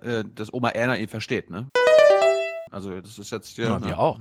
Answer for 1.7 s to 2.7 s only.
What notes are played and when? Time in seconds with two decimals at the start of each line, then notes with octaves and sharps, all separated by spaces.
1.75 B4
1.87 D#5
1.99 D5
2.10 G4
2.22 E5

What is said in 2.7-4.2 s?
Also das ist jetzt Ja, wir auch.